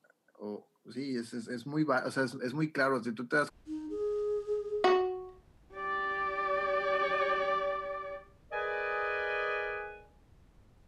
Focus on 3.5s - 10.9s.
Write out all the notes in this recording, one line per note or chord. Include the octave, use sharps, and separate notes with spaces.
D#4
G#4
F#4
G4 D5
G#4 A#4 B4 D5 D#5 G#5